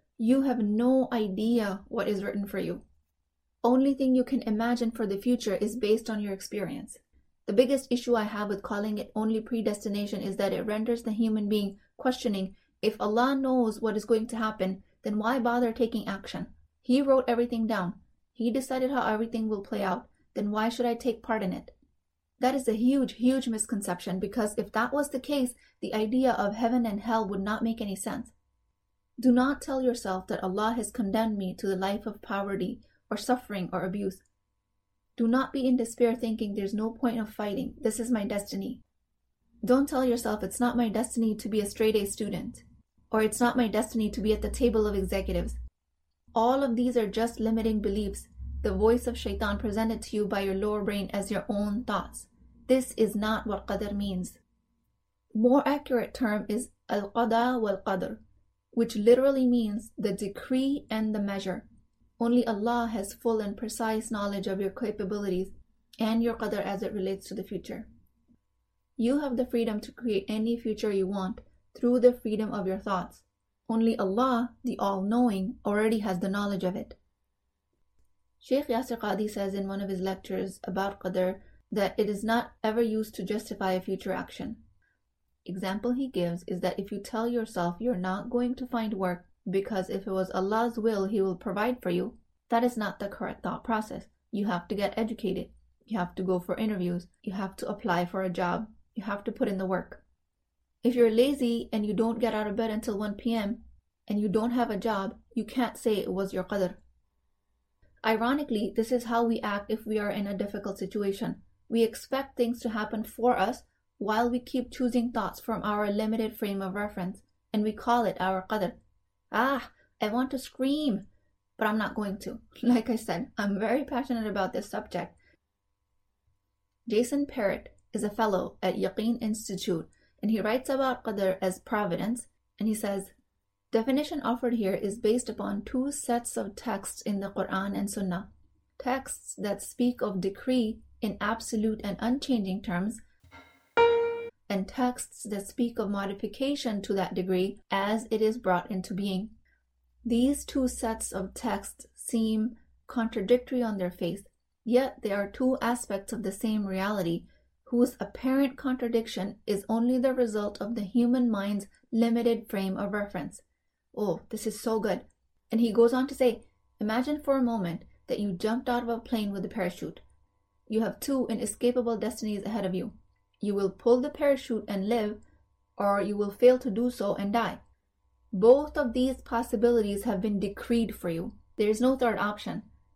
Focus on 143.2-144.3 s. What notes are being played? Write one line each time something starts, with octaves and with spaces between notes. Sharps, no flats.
A#4